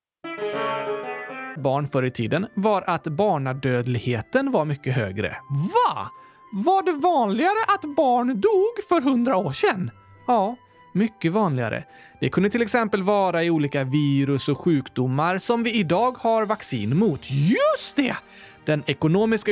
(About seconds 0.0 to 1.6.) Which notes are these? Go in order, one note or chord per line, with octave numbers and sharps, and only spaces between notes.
E4
G#3 G#4
C#3 G#3 A3
G#4
B3
C4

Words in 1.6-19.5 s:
barn förr i tiden var att barnadödligheten var mycket högre. Va? Var det vanligare att barn dog för hundra år sedan? Ja, mycket vanligare. Det kunde till exempel vara i olika virus och sjukdomar som vi idag har vaccin mot. Just det! Den ekonomiska